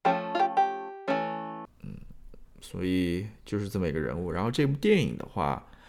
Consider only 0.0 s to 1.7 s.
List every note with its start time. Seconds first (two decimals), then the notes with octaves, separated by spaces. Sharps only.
0.05 F3 A3 C#4 G4
0.35 F4
0.40 G4
0.57 G4
1.08 E3 A3 C#4